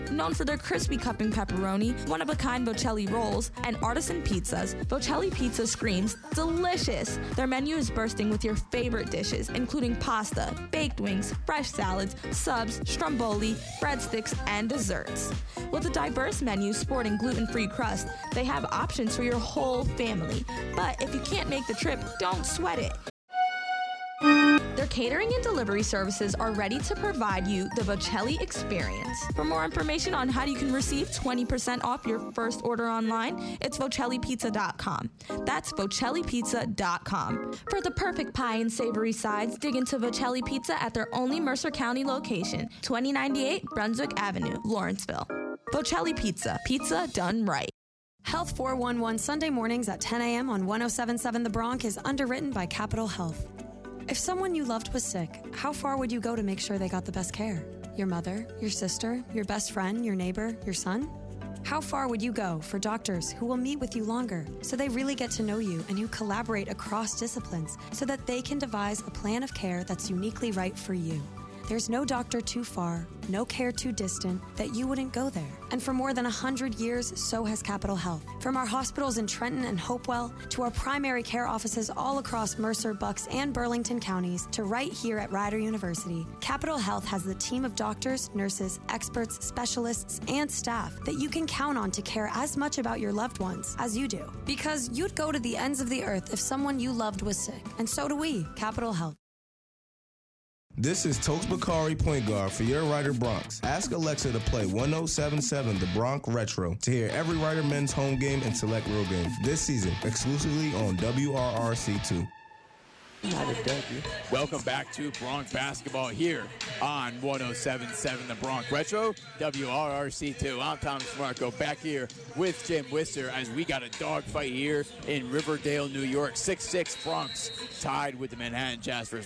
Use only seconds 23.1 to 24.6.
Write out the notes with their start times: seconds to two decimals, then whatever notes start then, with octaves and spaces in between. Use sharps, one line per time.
23.33 F#5
24.23 D4 D#6 G6 A#6